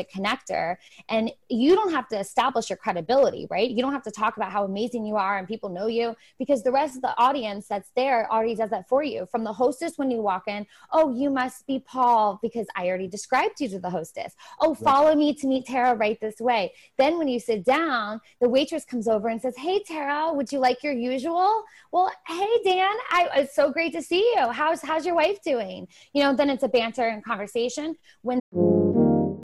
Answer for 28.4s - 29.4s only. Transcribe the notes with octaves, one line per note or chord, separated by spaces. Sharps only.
G2 F3 G#3
F2 D#3 G3 A#3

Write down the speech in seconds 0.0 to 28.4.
connector. And you don't have to establish your credibility right? You don't have to talk about how amazing you are and people know you because the rest of the audience that's there already does that for you. From the hostess when you walk in oh you must be paul because i already described you to the hostess. Oh follow me to meet tara right this way. Then when you sit down the waitress comes over and says hey tara would you like your usual? Well hey dan I, it's so great to see see you. How's how's your wife doing? You know, then it's a banter and conversation. When